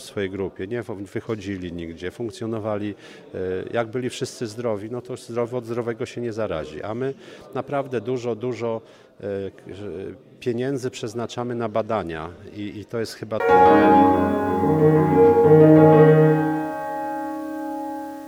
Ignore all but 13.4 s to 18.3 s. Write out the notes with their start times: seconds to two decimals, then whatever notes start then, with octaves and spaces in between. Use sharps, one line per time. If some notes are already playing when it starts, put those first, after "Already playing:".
Already playing: A#4 C#5 F#5
13.49 F#2 C#4
13.65 G#3 D#4
13.81 F#2 C#4
13.97 F#2
14.14 G#3
14.30 G#3
14.46 F#2
14.63 D#3
14.79 D#3
14.95 F#2
15.11 A#3
15.27 A#3
15.44 D#3
15.60 D#4
15.76 D#3 C#4
15.92 D#3 D#4